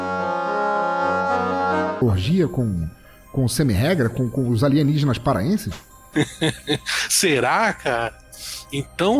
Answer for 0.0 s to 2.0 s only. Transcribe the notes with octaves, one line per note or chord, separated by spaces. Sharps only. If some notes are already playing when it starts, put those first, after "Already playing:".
Already playing: F#2 C#4
F3
G#3
F3
F#2
F#2 B3
C#4
F#2
D#4
G#3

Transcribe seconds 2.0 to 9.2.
orgia com, com o semi-regra, com, com os alienígenas paraenses? Será, cara? Então